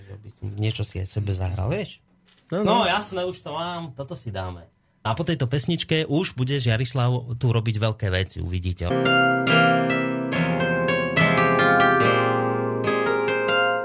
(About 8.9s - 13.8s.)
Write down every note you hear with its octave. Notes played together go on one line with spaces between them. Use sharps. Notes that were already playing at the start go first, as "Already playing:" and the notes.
Already playing: C3 E3 A#3
F5
C3 E3 A#3 F5
E5
E2 C3 F3 G#3 C#5
C5
C#5
E2 C3 F3 G#3 E5
G4
F4
G4
A#2 G#3 C4
A#2 G#3 C4 G#4
A#4
C5
F5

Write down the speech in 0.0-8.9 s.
že by som niečo si aj sebe zahral, vieš? No, no. no jasné, už to mám, toto si dáme. A po tejto pesničke už budeš, Jarislav, tu robiť veľké veci, uvidíte.